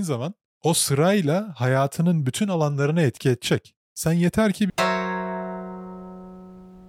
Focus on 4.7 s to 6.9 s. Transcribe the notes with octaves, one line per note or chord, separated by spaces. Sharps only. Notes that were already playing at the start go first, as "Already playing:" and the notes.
F#3 A#4 C5 C#5 E5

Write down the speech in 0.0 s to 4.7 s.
zaman o sırayla hayatının bütün alanlarına etki edecek. Sen yeter ki